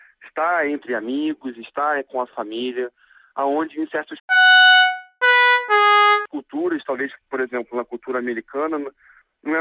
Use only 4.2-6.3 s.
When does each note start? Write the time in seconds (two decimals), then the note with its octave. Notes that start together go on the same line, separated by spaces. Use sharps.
4.32 F#5
5.23 B4
5.71 G#4